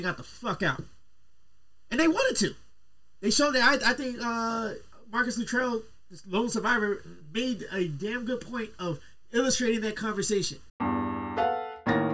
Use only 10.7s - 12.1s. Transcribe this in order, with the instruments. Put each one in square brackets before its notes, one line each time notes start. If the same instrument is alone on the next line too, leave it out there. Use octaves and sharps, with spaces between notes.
[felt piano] E2 G2
A4 B4 F5 F#5
A1 D#3 A#3 C#5 A6 A#6